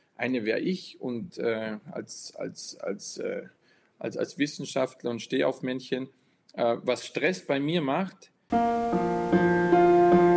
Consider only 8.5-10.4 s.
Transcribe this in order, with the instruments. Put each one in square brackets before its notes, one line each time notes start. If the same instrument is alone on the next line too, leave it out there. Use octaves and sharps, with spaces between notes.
[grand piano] A#3
F3
F3
F4
F3